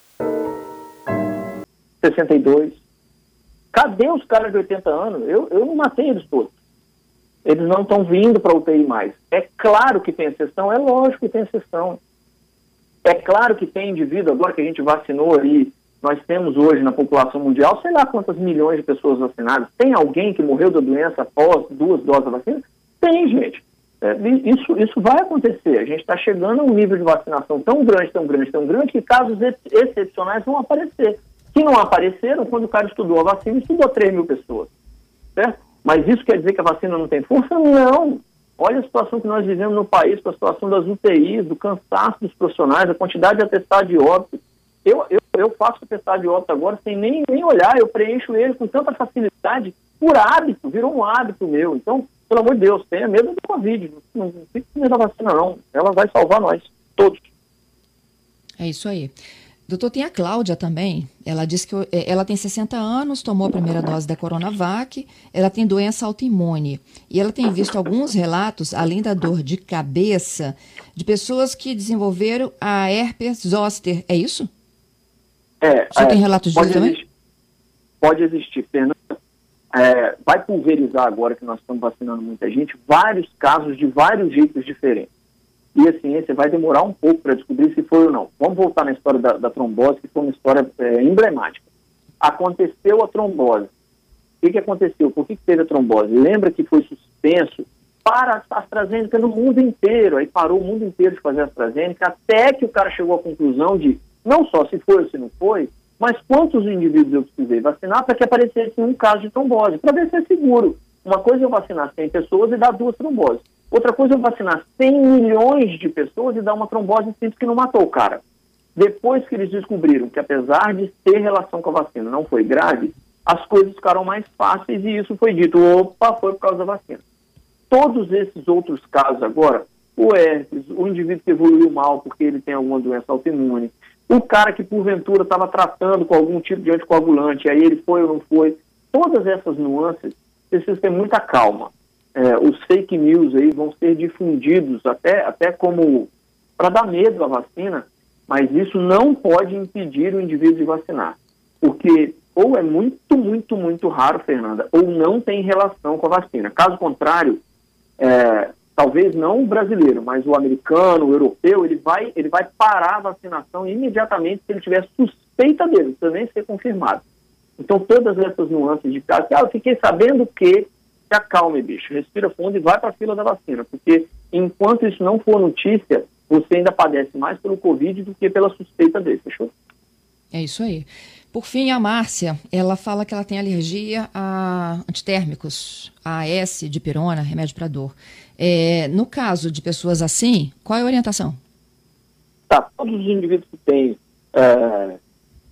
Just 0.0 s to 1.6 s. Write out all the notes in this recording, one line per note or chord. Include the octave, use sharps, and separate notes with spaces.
A#3 D#4 G4 A4 B4
A#5
B1 A#2 G3 E5 C6 G#6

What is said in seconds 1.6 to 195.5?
62. Cadê os caras de 80 anos? Eu, eu não matei eles todos. Eles não estão vindo para UTI mais. É claro que tem exceção, é lógico que tem exceção. É claro que tem indivíduo, agora que a gente vacinou aí, nós temos hoje na população mundial, sei lá quantas milhões de pessoas vacinadas. Tem alguém que morreu da doença após duas doses da vacina? Tem, gente. É, isso, isso vai acontecer. A gente está chegando a um nível de vacinação tão grande, tão grande, tão grande, que casos ex excepcionais vão aparecer. Que não apareceram quando o cara estudou a vacina, estudou 3 mil pessoas. Certo? Mas isso quer dizer que a vacina não tem força? Não. Olha a situação que nós vivemos no país, com a situação das UTIs, do cansaço dos profissionais, a quantidade de atestado de óbito. Eu, eu, eu faço atestado de óbito agora sem nem, nem olhar, eu preencho ele com tanta facilidade, por hábito, virou um hábito meu. Então, pelo amor de Deus, tenha medo do Covid. Não, fique com medo da vacina, não. Ela vai salvar nós, todos. É isso aí. Doutor, tem a Cláudia também. Ela disse que é, ela tem 60 anos, tomou a primeira dose da Coronavac, ela tem doença autoimune. E ela tem visto alguns relatos, além da dor de cabeça, de pessoas que desenvolveram a herpes zoster. É isso? É. Você é, tem relatos disso também? Pode existir, Fernanda é, vai pulverizar agora que nós estamos vacinando muita gente, vários casos de vários jeitos diferentes. E a ciência vai demorar um pouco para descobrir se foi ou não. Vamos voltar na história da, da trombose, que foi uma história é, emblemática. Aconteceu a trombose. O que, que aconteceu? Por que, que teve a trombose? Lembra que foi suspenso para a AstraZeneca no mundo inteiro. Aí parou o mundo inteiro de fazer a AstraZeneca, até que o cara chegou à conclusão de não só se foi ou se não foi, mas quantos indivíduos eu precisei vacinar para que aparecesse um caso de trombose, para ver se é seguro. Uma coisa é eu vacinar 100 pessoas e dar duas tromboses. Outra coisa é eu vacinar 100 milhões de pessoas e dar uma trombose simples que não matou o cara. Depois que eles descobriram que, apesar de ter relação com a vacina, não foi grave, as coisas ficaram mais fáceis e isso foi dito: opa, foi por causa da vacina. Todos esses outros casos agora, o herpes, o indivíduo que evoluiu mal porque ele tem alguma doença autoimune, o cara que porventura estava tratando com algum tipo de anticoagulante, aí ele foi ou não foi. Todas essas nuances precisam ter muita calma. É, os fake news aí vão ser difundidos até, até como para dar medo à vacina, mas isso não pode impedir o indivíduo de vacinar. Porque ou é muito, muito, muito raro, Fernanda, ou não tem relação com a vacina. Caso contrário, é, talvez não o brasileiro, mas o americano, o europeu, ele vai, ele vai parar a vacinação imediatamente se ele tiver suspeita dele, precisa nem ser confirmado. Então, todas essas nuances de caso, ah, eu fiquei sabendo que, se acalme, bicho, respira fundo e vai para a fila da vacina, porque enquanto isso não for notícia, você ainda padece mais pelo Covid do que pela suspeita dele, fechou? É isso aí. Por fim, a Márcia, ela fala que ela tem alergia a antitérmicos, a AS de pirona, remédio para dor. É, no caso de pessoas assim, qual é a orientação? Tá, todos os indivíduos que têm é,